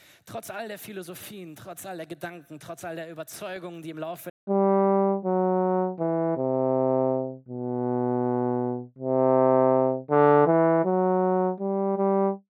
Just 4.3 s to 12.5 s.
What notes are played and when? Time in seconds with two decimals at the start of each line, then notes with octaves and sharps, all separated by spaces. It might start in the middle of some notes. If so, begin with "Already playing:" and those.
4.49 G3
5.25 F#3
5.99 E3
6.37 C3
7.49 B2
8.98 C3
10.10 D3
10.47 E3
10.85 F#3
11.60 G3
11.97 G3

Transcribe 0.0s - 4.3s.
Trotz all der Philosophien, trotz all der Gedanken, trotz all der Überzeugungen, die im Laufe